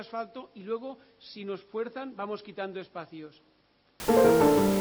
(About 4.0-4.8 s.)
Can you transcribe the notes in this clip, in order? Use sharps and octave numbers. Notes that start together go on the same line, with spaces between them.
A#3 A4
C5
E3 A#4
D4 A4
G3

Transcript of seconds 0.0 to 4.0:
asfalto y luego, si nos fuerzan, vamos quitando espacios.